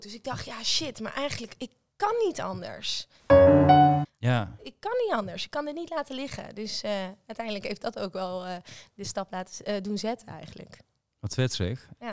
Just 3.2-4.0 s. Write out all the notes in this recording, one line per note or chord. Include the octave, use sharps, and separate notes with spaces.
F#2 C#5
D3
D3
F#5